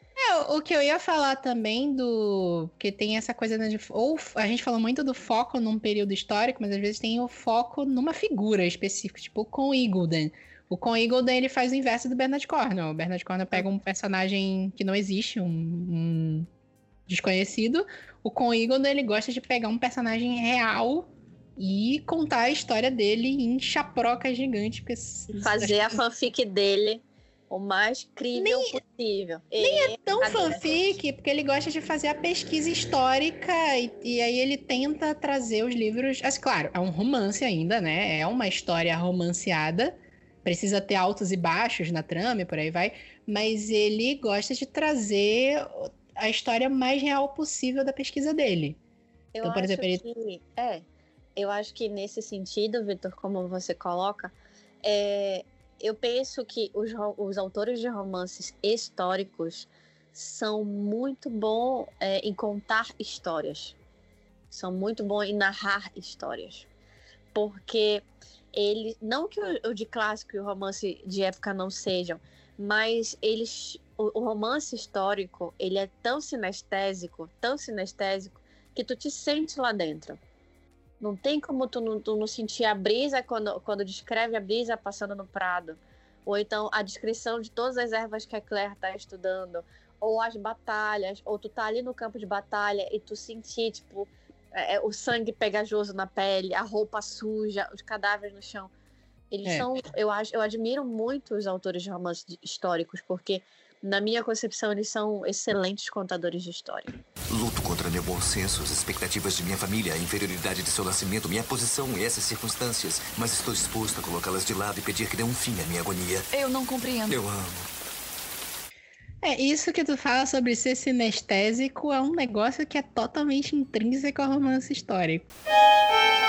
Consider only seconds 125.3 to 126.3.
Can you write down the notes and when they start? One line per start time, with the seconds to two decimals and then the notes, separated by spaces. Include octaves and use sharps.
125.47 D#5 G#5
125.90 A4 G5